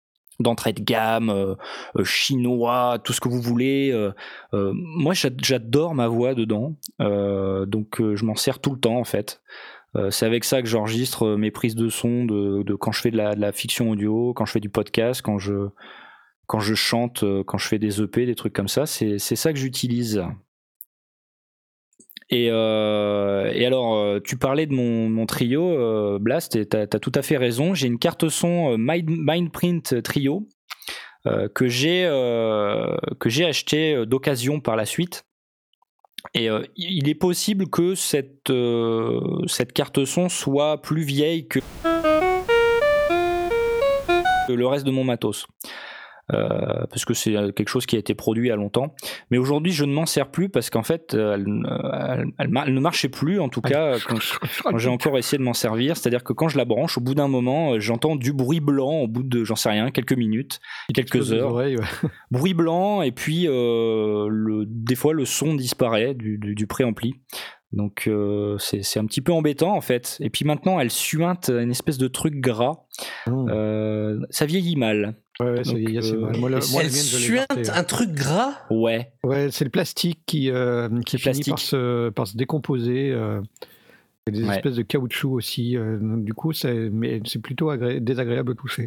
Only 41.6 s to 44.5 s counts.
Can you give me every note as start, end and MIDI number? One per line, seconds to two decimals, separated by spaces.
41.85 41.99 64
42.04 42.18 63
42.21 42.38 66
42.49 42.79 70
42.81 43.07 74
43.09 43.49 65
43.50 43.79 70
43.81 43.98 73
44.09 44.19 65
44.25 44.43 78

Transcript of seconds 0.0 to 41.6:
d'entrée de gamme, chinois, tout ce que vous voulez. moi, j'a- j'adore ma voix dedans, donc je m'en sers tout le temps en fait. Euh, c'est avec ça que j'enregistre euh, mes prises de son de, de quand je fais de la, fiction audio, quand je fais du podcast, quand je quand je chante, euh, quand je fais des EP, des trucs comme ça. C'est ça que j'utilise. Et, et alors, tu parlais de mon, trio, Blast, et t'as as tout à fait raison. J'ai une carte son Mind, Mindprint Trio euh, que j'ai j'ai acheté d'occasion par la suite. Et euh, il est possible que cette euh, cette carte son soit plus vieille que